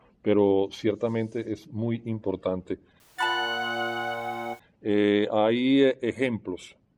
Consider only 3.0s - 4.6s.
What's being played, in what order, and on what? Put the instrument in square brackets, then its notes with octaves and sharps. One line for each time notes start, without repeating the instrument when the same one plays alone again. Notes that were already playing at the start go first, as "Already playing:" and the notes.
[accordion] A#2 F#5 [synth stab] A5 B5 A6 [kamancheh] F#6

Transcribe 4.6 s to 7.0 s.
Eh, hay eh, ejemplos